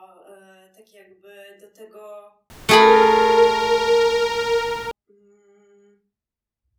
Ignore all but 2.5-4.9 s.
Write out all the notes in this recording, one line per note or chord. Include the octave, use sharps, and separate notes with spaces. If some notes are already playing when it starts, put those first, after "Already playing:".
A3 G#4 A#4 B5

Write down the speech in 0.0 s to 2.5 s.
e, tak jakby do tego,